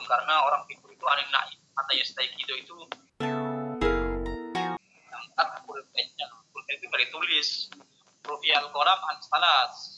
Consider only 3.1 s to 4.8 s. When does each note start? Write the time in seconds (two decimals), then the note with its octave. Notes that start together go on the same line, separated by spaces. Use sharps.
3.20 C#3 B3 A4 E5 A5
3.81 F#1 E4 G#4 A#4 F5
4.26 A#5
4.55 F3 F#4 G#5 A#5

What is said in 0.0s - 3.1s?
Karena orang tidur itu aneh naik katanya stay gitu itu